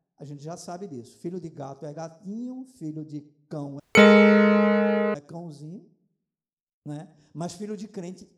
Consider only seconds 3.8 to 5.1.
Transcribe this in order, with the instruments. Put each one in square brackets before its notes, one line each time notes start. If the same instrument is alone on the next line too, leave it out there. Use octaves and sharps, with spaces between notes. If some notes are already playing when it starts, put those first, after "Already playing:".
[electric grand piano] G#3 C#7 [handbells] A4 A#4 D#5